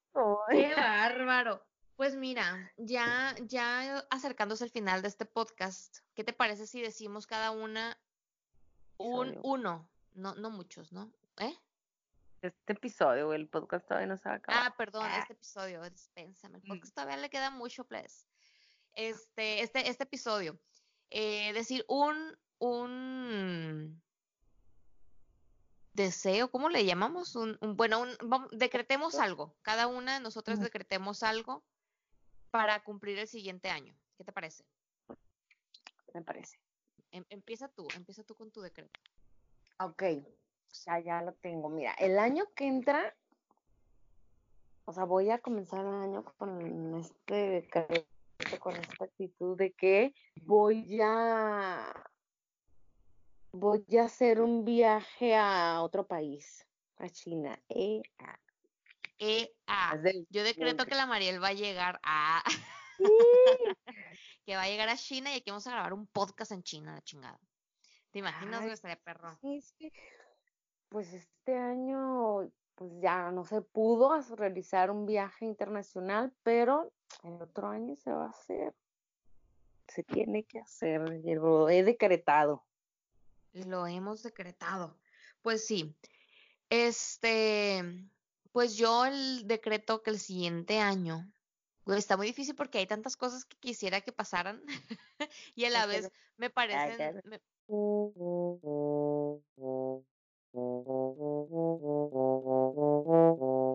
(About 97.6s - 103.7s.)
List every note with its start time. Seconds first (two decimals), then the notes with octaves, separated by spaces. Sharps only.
97.71 G#3
98.18 F3
98.65 D3
99.60 C3
100.55 B2
100.87 C3
101.18 D3
101.50 E3
101.81 D3
102.13 C3
102.45 C3
102.76 D3
103.08 E3
103.39 C3